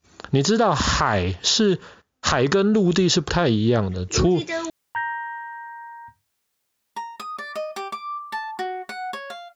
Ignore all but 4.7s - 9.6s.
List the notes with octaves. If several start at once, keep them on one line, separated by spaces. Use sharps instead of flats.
A#5 G6 A#6
A#5
D#6
D5
D#5
G4
D6
A5
F#4
F#5
C#5
F5